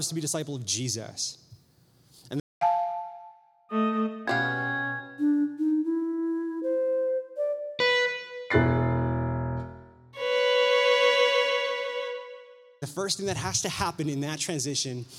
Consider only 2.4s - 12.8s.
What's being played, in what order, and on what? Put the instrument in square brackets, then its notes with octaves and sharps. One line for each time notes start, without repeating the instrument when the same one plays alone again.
[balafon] F5 G#5 A5
[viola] A3 D#5
[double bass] B2 [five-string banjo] B3 G4 F5 [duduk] C#4 [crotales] G#6
[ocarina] D4
D#4
E4
C5
D5
[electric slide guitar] B4
[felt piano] E1 E4 F#6 A6 C7
[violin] B4 C#5